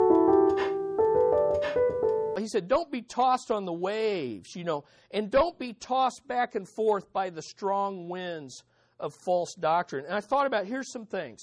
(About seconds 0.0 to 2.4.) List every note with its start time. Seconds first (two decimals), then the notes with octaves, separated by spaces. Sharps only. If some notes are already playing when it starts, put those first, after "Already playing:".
Already playing: F#4 A4
0.10 E4
0.28 G4
0.98 A4
1.15 B4
1.32 D5
1.50 D5
1.76 B4
1.89 B4
2.03 A4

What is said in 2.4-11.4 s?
He said, don't be tossed on the waves, you know, and don't be tossed back and forth by the strong winds of false doctrine. And I thought about here's some things.